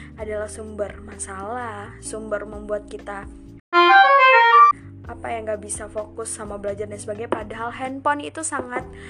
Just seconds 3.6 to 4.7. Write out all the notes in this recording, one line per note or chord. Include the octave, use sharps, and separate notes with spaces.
F4
G5
C#5
C5
A#4
D6